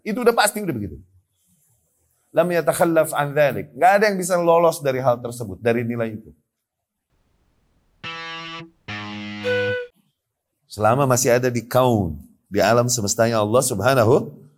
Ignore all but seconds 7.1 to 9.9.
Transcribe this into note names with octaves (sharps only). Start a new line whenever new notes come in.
E3
G#2
B4